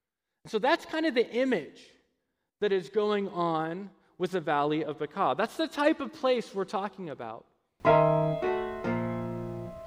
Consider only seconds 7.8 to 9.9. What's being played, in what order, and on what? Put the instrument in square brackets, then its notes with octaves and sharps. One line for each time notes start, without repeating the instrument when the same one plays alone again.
[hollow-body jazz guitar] D#3 C#4 A#4 [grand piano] D#5 E5 C6
[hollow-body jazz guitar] A3 F#4
A#2 F3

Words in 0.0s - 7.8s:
So that's kind of the image that is going on with the valley of Baca. That's the type of place we're talking about.